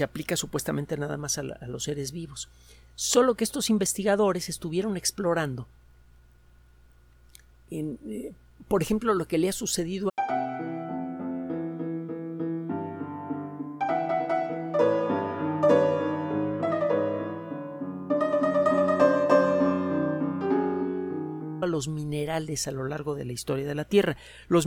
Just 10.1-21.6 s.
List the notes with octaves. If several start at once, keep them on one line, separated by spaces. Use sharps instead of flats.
G5
C3 E5 F#5
E3
F2
F2
E3
E3
E3
E3
G2
D3
D3
D3
G5
E3 E5 F#5
E5 F#5
E3
E5 F#5
E3
D5
A2 B4 C#5
G2
D#3
D5
G2 B4 C#5
D#3
G#2
E3 E5
D#5
D5
G#2 B4 C#5
E3
D3
F#2
D3 D5
D#5
D5
F#2 D#5
D5
F#2 D#5
D5
D#5
D3 C5 D5
F#2 C5 D5
F#2
D#3
F#2
G4
F#2 F#4 G#4
F#2
D#3
D#3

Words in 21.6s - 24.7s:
a los minerales a lo largo de la historia de la Tierra. Los